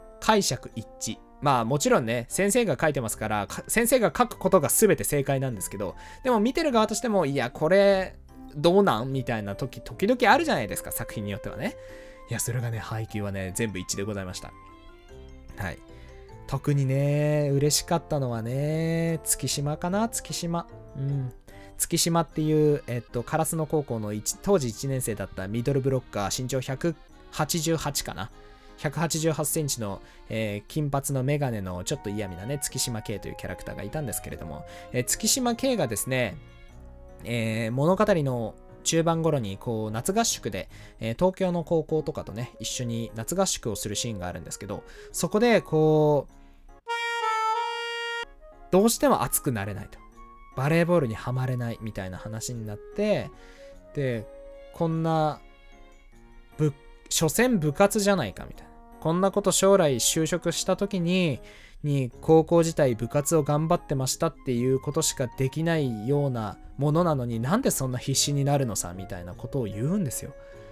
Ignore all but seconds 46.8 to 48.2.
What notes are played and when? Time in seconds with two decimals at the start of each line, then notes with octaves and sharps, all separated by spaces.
46.88 A#4
47.22 A4
47.55 A#4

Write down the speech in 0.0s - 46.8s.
解釈一致。まあもちろんね、先生が書いてますから、先生が書くことが全て正解なんですけど、でも見てる側としても、いや、これ、どうなんみたいな時、時々あるじゃないですか、作品によってはね。いや、それがね、配給はね、全部一致でございました。はい。特にね、嬉しかったのはね、月島かな月島。うん。月島っていう、えっと、烏野高校の当時1年生だったミドルブロッカー、身長188かな。188センチの、えー、金髪のメガネのちょっと嫌味なね、月島慶というキャラクターがいたんですけれども、えー、月島慶がですね、えー、物語の中盤頃にこう夏合宿で、えー、東京の高校とかとね、一緒に夏合宿をするシーンがあるんですけど、そこでこう、